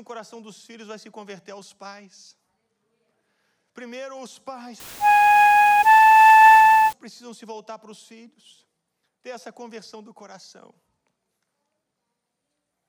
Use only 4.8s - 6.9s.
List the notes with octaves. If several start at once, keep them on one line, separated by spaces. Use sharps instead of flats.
G#5
A5